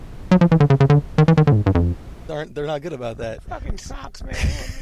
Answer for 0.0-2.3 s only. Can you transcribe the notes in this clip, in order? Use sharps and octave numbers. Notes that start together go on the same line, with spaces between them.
F#3
F3
E3
D3
C#3
C#3
D3
D#3
E3
D#3
D3
A2
G#2
G2
F2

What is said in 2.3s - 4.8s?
aren't. They're not good about that. fucking socks, man,